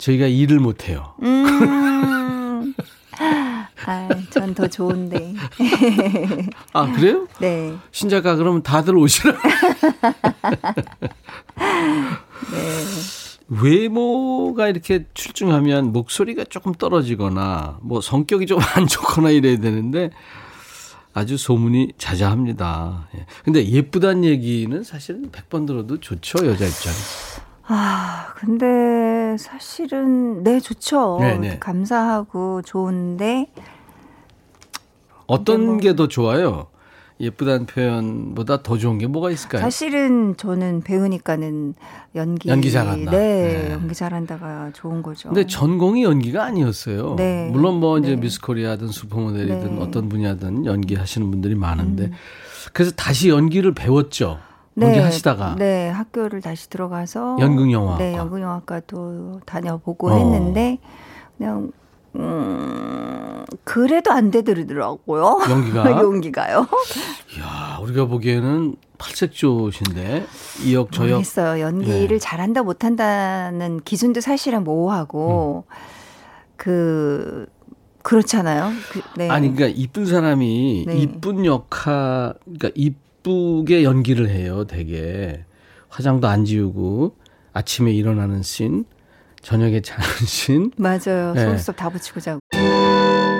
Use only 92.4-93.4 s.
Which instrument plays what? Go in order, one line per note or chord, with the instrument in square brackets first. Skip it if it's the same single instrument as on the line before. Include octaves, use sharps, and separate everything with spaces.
[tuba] D#2 [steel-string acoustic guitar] G3 A4 [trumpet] B4 [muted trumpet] A5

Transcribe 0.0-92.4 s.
저희가 일을 못 해요. 음. 아, 전 더 좋은데. 아, 그래요? 네. 신작가 그러면 다들 오시라. 네. 외모가 이렇게 출중하면 목소리가 조금 떨어지거나 뭐 성격이 좀 안 좋거나 이래야 되는데 아주 소문이 자자합니다. 예. 근데 예쁘단 얘기는 사실은 100번 들어도 좋죠, 여자 입장에서. 아, 근데 사실은, 네, 좋죠. 네, 네. 감사하고 좋은데, 어떤 뭐- 게더 좋아요? 예쁘다는 표현보다 더 좋은 게 뭐가 있을까요? 사실은 저는 배우니까는 연기. 연기 잘한다. 네, 네. 연기 잘한다가 좋은 거죠. 근데 전공이 연기가 아니었어요. 네. 물론 뭐 이제 네. 미스 코리아든 슈퍼모델이든 네. 어떤 분야든 연기하시는 분들이 많은데 그래서 다시 연기를 배웠죠. 연기 하시다가 네, 학교를 다시 들어가서 연극영화학과. 네, 연극영화과도 다녀보고 어. 했는데 그냥 음, 그래도 안 되더라고요. 연기가? 연기가요? 이야, 우리가 보기에는 팔색조신데 이역 저역 모르겠어요. 연기를 예. 잘한다 못한다는 기준도 사실은 모호하고 음. 그 그렇잖아요. 그, 네. 아니 그러니까 이쁜 사람이 네. 이쁜 역할 그러니까 이쁘게 연기를 해요. 되게 화장도 안 지우고 아침에 일어나는 씬, 저녁에 씬, 맞아요. 네. 속눈썹 다 붙이고 자고.